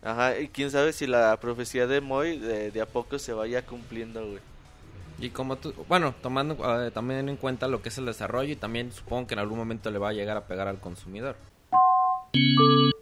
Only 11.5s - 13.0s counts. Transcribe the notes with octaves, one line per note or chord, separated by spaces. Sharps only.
F#5 C6
C#3 B3 C#4 C#7 G7
A4 D6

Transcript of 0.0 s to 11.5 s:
Ajá, y quién sabe si la profecía de Moy de, de a poco se vaya cumpliendo, güey. Y como tú, bueno, tomando eh, también en cuenta lo que es el desarrollo y también supongo que en algún momento le va a llegar a pegar al consumidor.